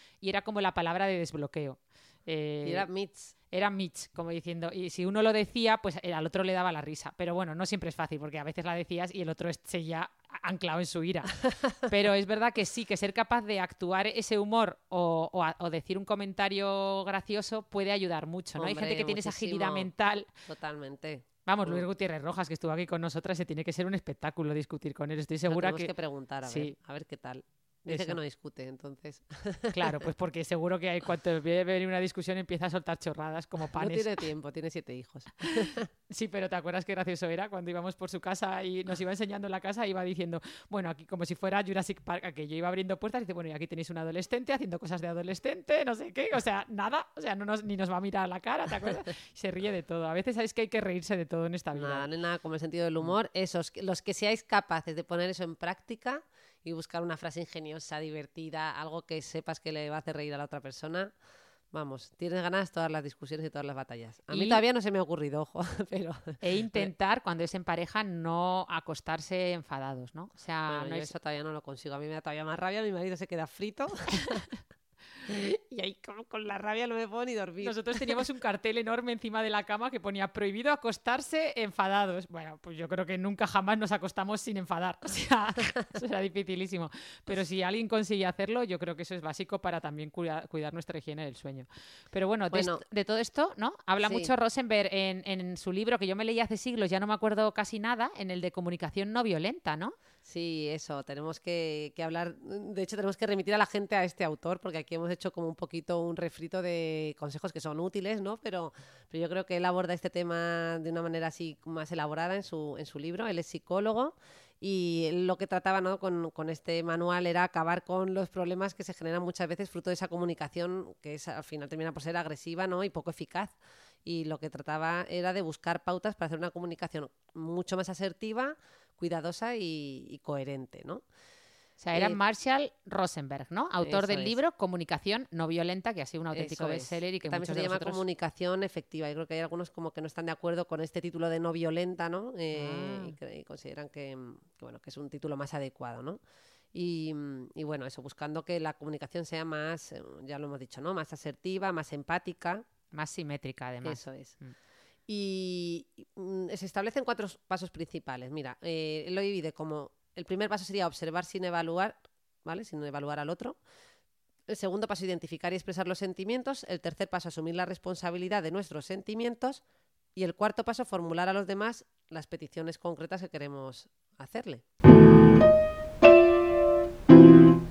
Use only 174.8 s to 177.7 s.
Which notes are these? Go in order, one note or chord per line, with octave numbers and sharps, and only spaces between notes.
D#2 B2 E3 A3
D#5
F4 D5 E5 E7
B2 E3 C4 E4 F4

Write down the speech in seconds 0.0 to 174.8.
y era como la palabra de desbloqueo. Eh, Y era Mitch. Era Mitch, como diciendo, y si uno lo decía, pues al otro le daba la risa. Pero bueno, no siempre es fácil, porque a veces la decías y el otro seguía anclado en su ira. Pero es verdad que sí, que ser capaz de actuar ese humor o, o a- o decir un comentario gracioso puede ayudar mucho, ¿no? Hay gente que tiene esa agilidad mental. Totalmente. Vamos, Luis Gutiérrez Rojas, que estuvo aquí con nosotras, se tiene que ser un espectáculo discutir con él. Estoy Lo segura tenemos que... que... preguntar, a ver, a ver qué tal. Dice Eso. que no discute, entonces. Claro, pues porque seguro que hay, cuando venir una discusión empieza a soltar chorradas como No panes. tiene tiempo, tiene siete hijos. Sí, pero ¿te acuerdas qué gracioso era cuando íbamos por su casa y nos iba enseñando la casa? Iba diciendo, bueno, aquí como si fuera Jurassic Park, aquello iba abriendo puertas y dice, bueno, y aquí tenéis un adolescente haciendo cosas de adolescente, no sé qué, o sea, nada, o sea, no nos, ni nos va a mirar a la cara, ¿te acuerdas? Y se ríe de todo. A veces sabéis que hay que reírse de todo en esta vida. Nada, no nada como el sentido del humor. Esos, los que seáis capaces de poner eso en práctica y buscar una frase ingeniosa, divertida, algo que sepas que le va a hacer reír a la otra persona, Vamos, tienes ganas todas las discusiones y todas las batallas. A mí Y- todavía no se me ha ocurrido, ojo, pero... E intentar, cuando es en pareja, no acostarse enfadados, ¿no? O sea, Bueno, no yo es- eso todavía no lo consigo. A mí me da todavía más rabia, mi marido se queda frito. y ahí como con la rabia no me puedo ni dormir. Nosotros teníamos un cartel enorme encima de la cama que ponía prohibido acostarse enfadados. Bueno, pues yo creo que nunca jamás nos acostamos sin enfadar. O sea, eso era dificilísimo. Pero si alguien consigue hacerlo, yo creo que eso es básico para también cuida- cuidar nuestra higiene del sueño. Pero bueno, de, Bueno. est- de todo esto, ¿no? Habla Sí. mucho Rosenberg en, en su libro que yo me leí hace siglos, ya no me acuerdo casi nada, en el de comunicación no violenta, ¿no? Sí, eso, tenemos que, hablar, de hecho tenemos que remitir a la gente a este autor, porque aquí hemos hecho como un poquito un refrito de consejos que son útiles, ¿no? Pero, pero yo creo que él aborda este tema de una manera así más elaborada en su, en su libro, él es psicólogo y lo que trataba ¿no? con, con este manual era acabar con los problemas que se generan muchas veces fruto de esa comunicación que es, al final termina por ser agresiva ¿no? y poco eficaz. Y lo que trataba era de buscar pautas para hacer una comunicación mucho más asertiva, cuidadosa y, y coherente, ¿no? O sea, era Eh, Marshall Rosenberg, ¿no? Autor del es. libro Comunicación no violenta, que ha sido un auténtico bestseller y que también muchos se de llama comunicación efectiva. Yo creo que hay algunos como que no están de acuerdo con este título de no violenta, ¿no? Eh, Ah. y, que- y consideran que, que, bueno que es un título más adecuado, ¿no? Y, y bueno, eso buscando que la comunicación sea más, eh, ya lo hemos dicho, ¿no? Más asertiva, más empática. Más simétrica, además. Eso es. Mm. Y mm, se establecen cuatro pasos principales. Mira, eh, lo divide como el primer paso sería observar sin evaluar, ¿vale? Sin evaluar al otro. El segundo paso, identificar y expresar los sentimientos. El tercer paso, asumir la responsabilidad de nuestros sentimientos. Y el cuarto paso, formular a los demás las peticiones concretas que queremos hacerle.